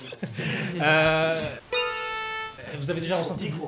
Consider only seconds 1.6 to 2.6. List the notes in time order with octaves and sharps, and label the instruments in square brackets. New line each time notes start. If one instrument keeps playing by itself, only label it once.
[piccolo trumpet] A4 [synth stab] B4 D#6 F6